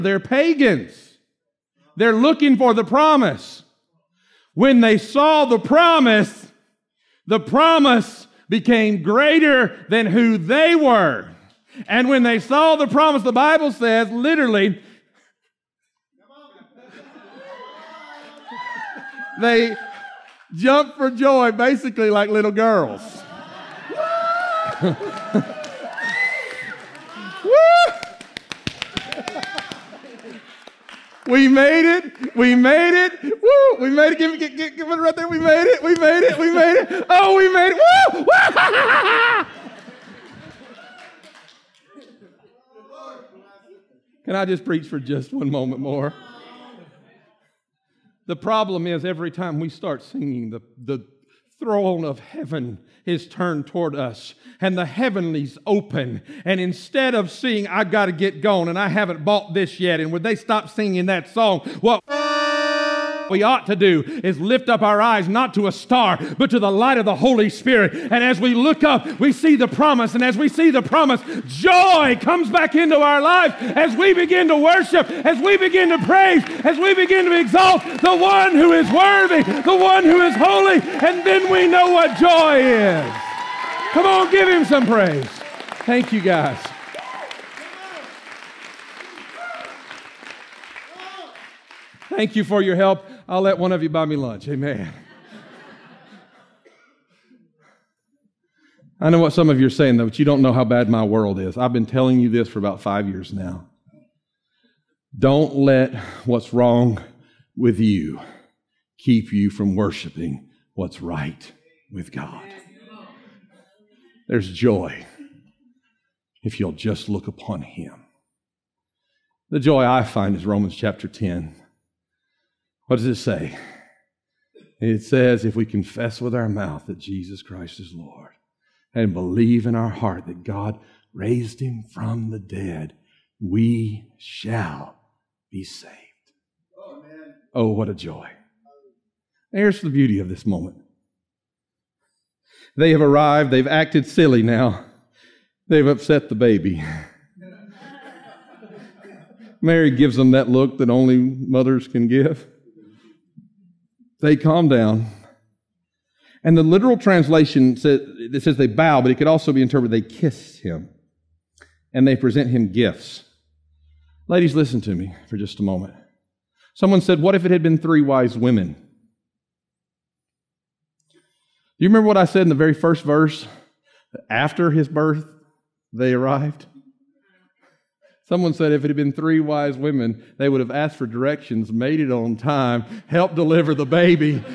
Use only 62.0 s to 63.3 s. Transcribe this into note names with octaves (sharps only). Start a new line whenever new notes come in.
D4 D#4